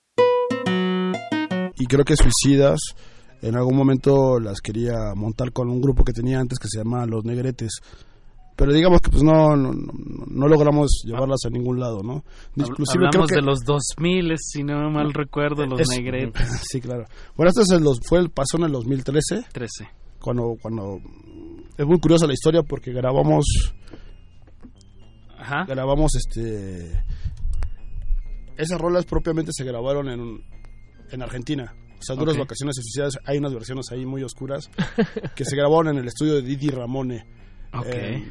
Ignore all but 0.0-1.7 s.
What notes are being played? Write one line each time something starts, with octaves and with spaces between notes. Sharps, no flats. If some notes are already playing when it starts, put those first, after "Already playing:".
B4
C4
F#3
F5
D#4
F#3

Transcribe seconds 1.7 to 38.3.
y creo que suicidas en algún momento las quería montar con un grupo que tenía antes que se llamaba los negretes pero digamos que pues no no, no logramos llevarlas a ningún lado, ¿no? Inclusive Hablamos creo que de los 2000, si no mal recuerdo, los es, negretes. Sí, claro. Bueno, esto es el, fue el, pasó en el 2013. 13. Cuando, cuando... Es muy curiosa la historia porque grabamos... Ajá. Grabamos este... Esas rolas propiamente se grabaron en, en Argentina. O sea, duras okay. vacaciones suicidas. Hay unas versiones ahí muy oscuras que se grabaron en el estudio de Didi Ramone. Okay.